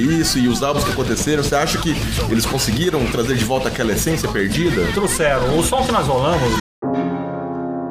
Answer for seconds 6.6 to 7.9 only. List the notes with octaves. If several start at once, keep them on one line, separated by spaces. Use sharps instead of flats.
F2 C#3 F3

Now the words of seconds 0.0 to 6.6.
isso e os álbuns que aconteceram, você acha que eles conseguiram trazer de volta aquela essência perdida? trouxeram. O som que nós rolamos